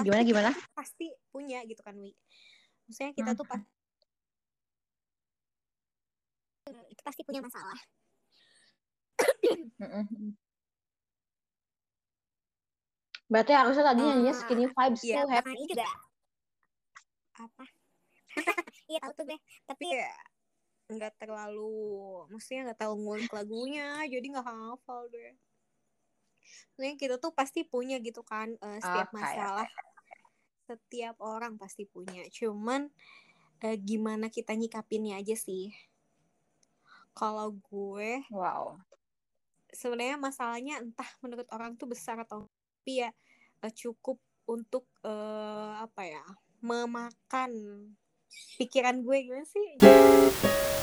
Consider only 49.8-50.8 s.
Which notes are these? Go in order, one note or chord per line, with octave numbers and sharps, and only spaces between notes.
C#4 G4 G#4 A#4 C5 E5
C#5 D#5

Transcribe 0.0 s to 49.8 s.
gimana gimana pasti punya gitu kan, Wi. Maksudnya kita Hmm. tuh pasti kita pasti punya masalah. Berarti harusnya tadi nyanyinya Ah, skinny vibes Iya, tuh happy. ini juga apa? Iya tahu tuh gue. Tapi ya nggak terlalu maksudnya nggak tahu ngulik lagunya jadi nggak hafal deh Maksudnya kita tuh pasti punya gitu kan uh, setiap Oke, masalah. Setiap orang pasti punya. Cuman uh, gimana kita nyikapinnya aja sih. Kalau gue Wow. sebenarnya masalahnya entah menurut orang tuh besar atau tapi ya uh, cukup untuk uh, apa ya memakan pikiran gue gimana sih